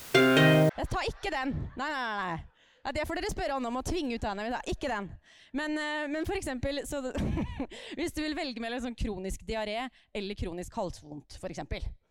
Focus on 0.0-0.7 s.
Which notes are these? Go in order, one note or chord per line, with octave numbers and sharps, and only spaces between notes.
C3 F5
D#3 D#5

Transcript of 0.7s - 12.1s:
Jeg tar ikke den! Nei, nei, nei. nei. det får dere spørre Anne om å tvinge ut henne. Ikke den. Men, uh, men for eksempel, Hvis du vil velge mellom sånn kronisk diaré eller kronisk halsvondt, f.eks.